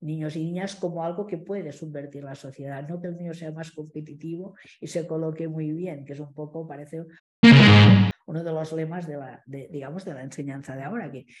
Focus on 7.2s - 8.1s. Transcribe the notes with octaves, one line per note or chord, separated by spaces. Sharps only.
A#3
C#3
G#3
G#2